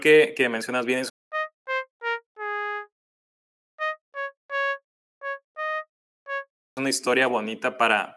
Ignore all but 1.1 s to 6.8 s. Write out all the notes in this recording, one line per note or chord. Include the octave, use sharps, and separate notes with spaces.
D#5
C5
A#4
G#4
D#5
C#5
C#5
C#5
D#5
C#5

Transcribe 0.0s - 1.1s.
que, que, mencionas bien, es